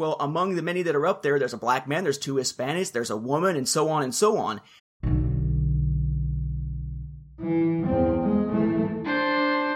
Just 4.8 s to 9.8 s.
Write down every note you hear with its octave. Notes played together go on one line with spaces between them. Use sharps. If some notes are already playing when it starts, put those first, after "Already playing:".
B1 D3
E3
E2 C4
G#3
E3 A3
D4 C5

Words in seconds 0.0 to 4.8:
Well, among the many that are up there, there's a black man, there's two Hispanics, there's a woman, and so on and so on.